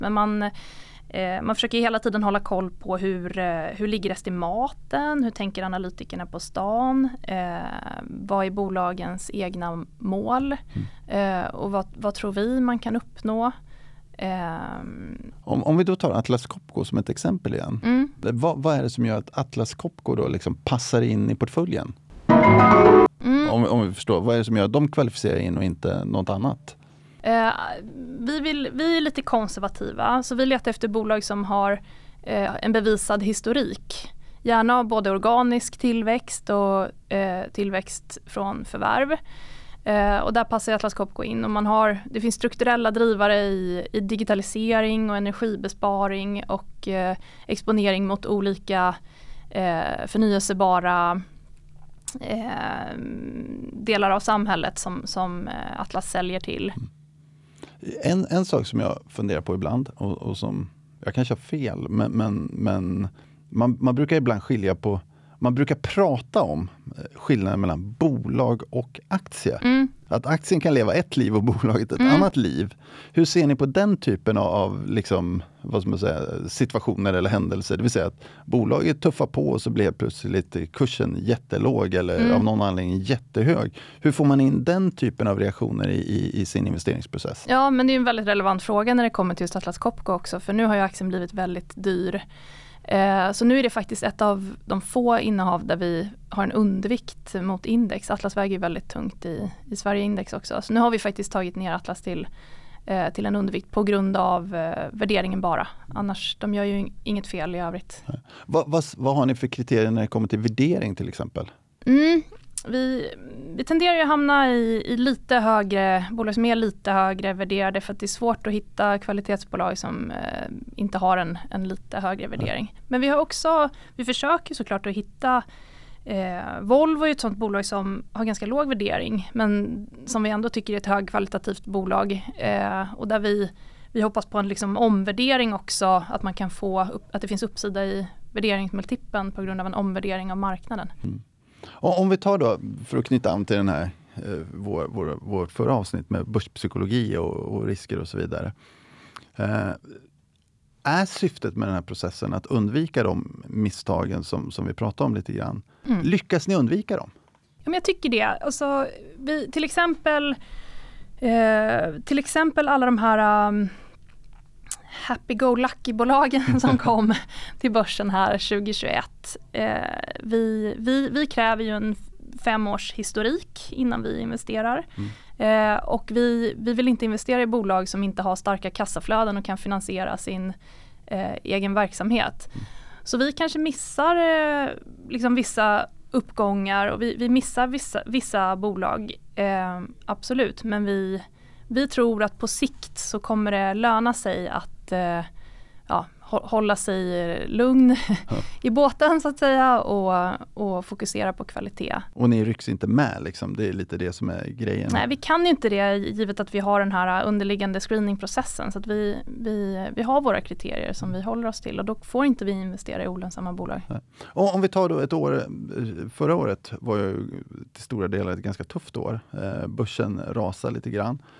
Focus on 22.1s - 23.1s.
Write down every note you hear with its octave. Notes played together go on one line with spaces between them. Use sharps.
E3 A#3 D#5 E5 A#5 B5
A1 F#3 B5 C7
F#5 D#6
G#3 F4 F#4 D#5 C#6
D#4 F#4 G4 A4 F#5 B5